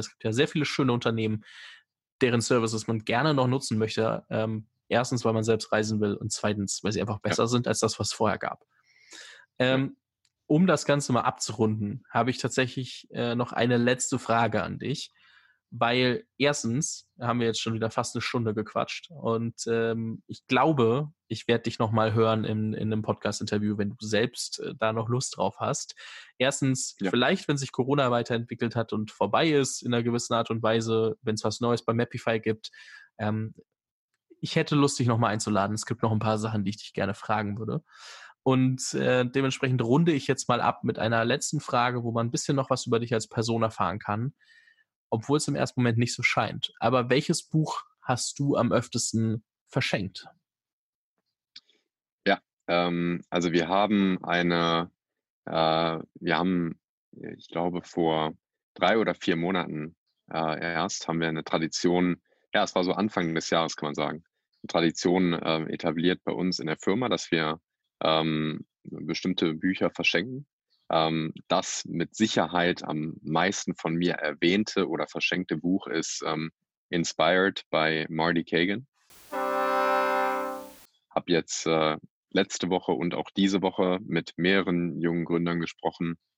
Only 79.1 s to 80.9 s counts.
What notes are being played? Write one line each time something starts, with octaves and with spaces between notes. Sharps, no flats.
G3 C4 D4